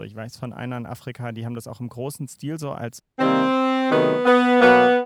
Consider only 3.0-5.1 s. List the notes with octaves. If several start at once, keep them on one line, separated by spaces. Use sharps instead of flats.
C3 D#3 G3 A#3 C4
C3 D#3 F#3 A3 B3
B3
B2 F#3 A#3 B3